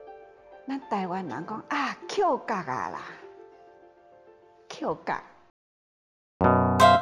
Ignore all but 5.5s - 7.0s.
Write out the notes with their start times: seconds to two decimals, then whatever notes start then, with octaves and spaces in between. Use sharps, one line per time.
6.41 F#2 B2
6.80 C5 E5 F5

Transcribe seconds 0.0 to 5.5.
那台湾人讲啊，扣角啊啦。扣角